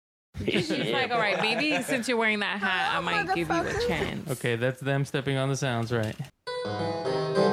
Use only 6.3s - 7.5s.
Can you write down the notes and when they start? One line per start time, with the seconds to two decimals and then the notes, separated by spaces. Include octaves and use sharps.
6.47 B4
6.65 G#2
6.79 E3
7.05 C3 D#3
7.35 D3 E3 G3 C5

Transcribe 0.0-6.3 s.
She's like, all right, maybe since you're wearing that hat, I might give you a chance. Okay, that's them stepping on the sounds, right?